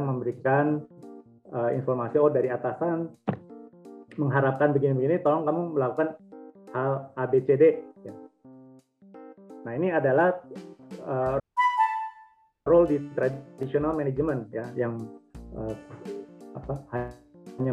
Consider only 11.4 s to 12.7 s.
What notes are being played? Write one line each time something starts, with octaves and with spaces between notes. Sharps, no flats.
B5
A5